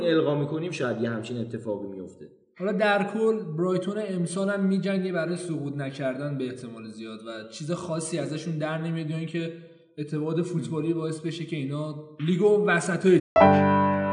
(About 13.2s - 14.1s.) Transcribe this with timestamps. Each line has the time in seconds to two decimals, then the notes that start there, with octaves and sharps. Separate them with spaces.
13.36 E5
13.40 G2 D3 G5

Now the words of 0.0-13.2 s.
القا می‌کنیم شاید یه همچین اتفاقی میفته حالا در کل برایتون امسال هم میجنگه برای سقوط نکردن به احتمال زیاد و چیز خاصی ازشون در نمیاد یا اینکه اعتماد فوتبالی باعث بشه که اینا لیگو وسطای